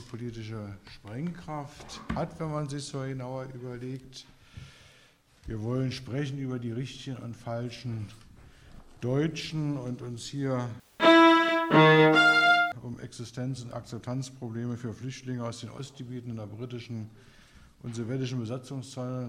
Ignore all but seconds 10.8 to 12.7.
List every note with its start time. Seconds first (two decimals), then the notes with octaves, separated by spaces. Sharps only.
11.02 E4
11.71 D#3
12.14 F5